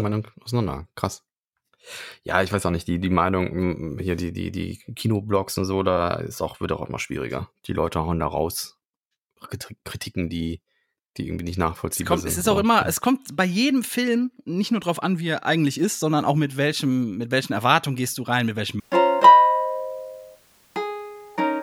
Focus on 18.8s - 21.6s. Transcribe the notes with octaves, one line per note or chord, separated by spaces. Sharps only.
C#4 F4 C5 A#5
C5 D#5 B5
G#4
C#4 D#4 A#4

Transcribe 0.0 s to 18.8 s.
Meinungen auseinander. Krass. Ja, ich weiß auch nicht, die, die Meinung, mm, hier die, die, die Kinoblogs und so, da ist auch, wird auch immer schwieriger. Die Leute hauen da raus. Krit- Kritiken, die, die irgendwie nicht Es, nachvollziehbar kommt, sind. es ist auch Aber- immer, es kommt bei jedem Film nicht nur drauf an, wie er eigentlich ist, sondern auch mit welchem, mit welchen Erwartungen gehst du rein, mit welchem